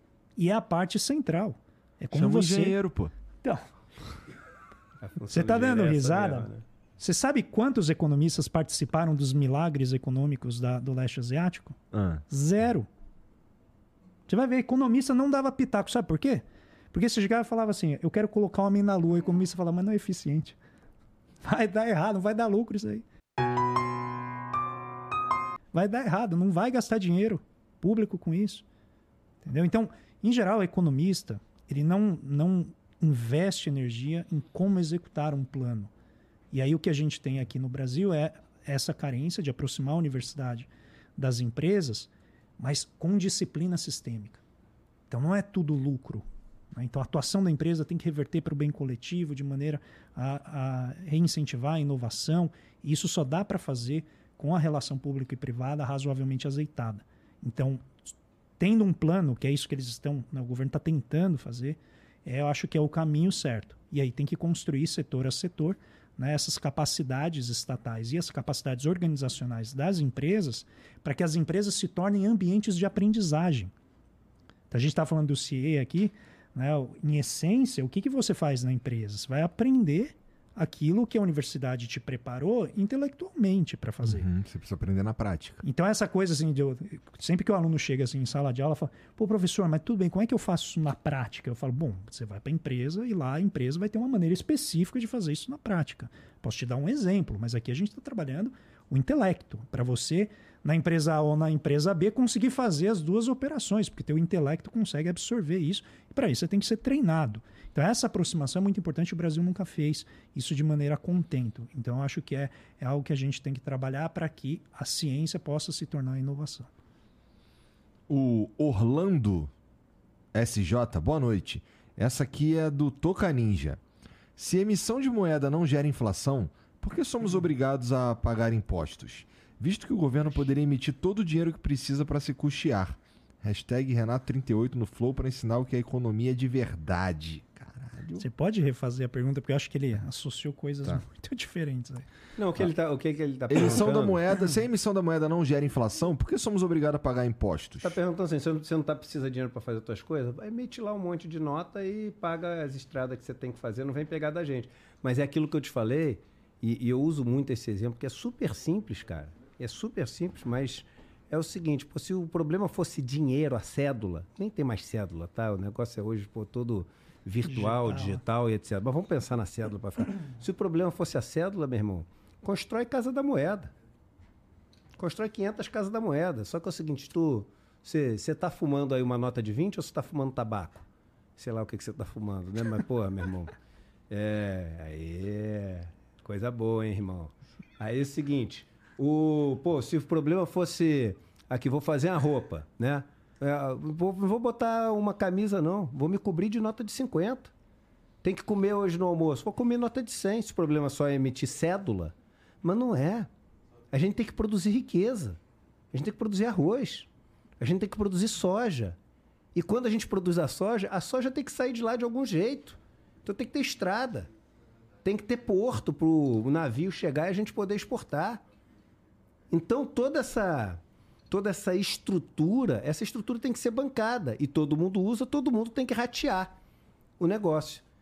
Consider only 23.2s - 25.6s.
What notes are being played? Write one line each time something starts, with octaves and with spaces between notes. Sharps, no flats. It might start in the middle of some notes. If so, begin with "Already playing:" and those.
B2 G#5
B5
C6
D6
D#6
C6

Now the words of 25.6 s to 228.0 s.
Vai dar errado, não vai gastar dinheiro público com isso. Entendeu? Então, em geral, o economista ele não, não investe energia em como executar um plano. E aí o que a gente tem aqui no Brasil é essa carência de aproximar a universidade das empresas, mas com disciplina sistêmica. Então não é tudo lucro. Né? Então a atuação da empresa tem que reverter para o bem coletivo de maneira a, a reincentivar a inovação. E isso só dá para fazer com a relação pública e privada razoavelmente azeitada. Então tendo um plano, que é isso que eles estão, né, o governo está tentando fazer, é, eu acho que é o caminho certo. E aí tem que construir setor a setor, né, essas capacidades estatais e as capacidades organizacionais das empresas para que as empresas se tornem ambientes de aprendizagem. Então, a gente está falando do CIE aqui, né, em essência, o que, que você faz na empresa? Você vai aprender aquilo que a universidade te preparou intelectualmente para fazer. Uhum, você precisa aprender na prática. Então essa coisa assim, de eu, sempre que o aluno chega assim em sala de aula, fala: "Pô, professor, mas tudo bem, como é que eu faço isso na prática?" Eu falo: "Bom, você vai para a empresa e lá a empresa vai ter uma maneira específica de fazer isso na prática. Posso te dar um exemplo, mas aqui a gente está trabalhando o intelecto para você na empresa A ou na empresa B conseguir fazer as duas operações, porque teu intelecto consegue absorver isso. E para isso você tem que ser treinado. Então essa aproximação é muito importante, o Brasil nunca fez isso de maneira contento. Então acho que é, é algo que a gente tem que trabalhar para que a ciência possa se tornar inovação. O Orlando SJ, boa noite. Essa aqui é do Toca Ninja. Se emissão de moeda não gera inflação, por que somos obrigados a pagar impostos? Visto que o governo poderia emitir todo o dinheiro que precisa para se custear. Hashtag Renato38 no Flow para ensinar o que é economia de verdade. Caralho. Você pode refazer a pergunta, porque eu acho que ele associou coisas tá. muito diferentes. Aí. Não, o que, tá. ele tá, o que, que ele tá perguntando... Emissão da moeda, se a emissão da moeda não gera inflação, por que somos obrigados a pagar impostos? Está perguntando assim, você não, você não tá, precisa de dinheiro para fazer as suas coisas? Emite lá um monte de nota e paga as estradas que você tem que fazer, não vem pegar da gente. Mas é aquilo que eu te falei, e, e eu uso muito esse exemplo, que é super simples, cara. É super simples, mas é o seguinte, pô, se o problema fosse dinheiro, a cédula, nem tem mais cédula, tá? O negócio é hoje pô, todo virtual, digital, digital e etc. Mas vamos pensar na cédula para ficar. Se o problema fosse a cédula, meu irmão, constrói Casa da Moeda. Constrói 500 Casas da Moeda. Só que é o seguinte, tu... Você está fumando aí uma nota de 20 ou você está fumando tabaco? Sei lá o que você está fumando, né? Mas, pô, meu irmão. É, aí. Coisa boa, hein, irmão? Aí é o seguinte: o, pô, se o problema fosse. Aqui, vou fazer a roupa, né? É, vou, vou botar uma camisa, não. Vou me cobrir de nota de 50. Tem que comer hoje no almoço. Vou comer nota de 100. Se o problema só é emitir cédula. Mas não é. A gente tem que produzir riqueza. A gente tem que produzir arroz. A gente tem que produzir soja. E quando a gente produz a soja, a soja tem que sair de lá de algum jeito. Então tem que ter estrada. Tem que ter porto para o navio chegar e a gente poder exportar. Então toda essa toda essa estrutura, essa estrutura tem que ser bancada e todo mundo usa, todo mundo tem que ratear o negócio.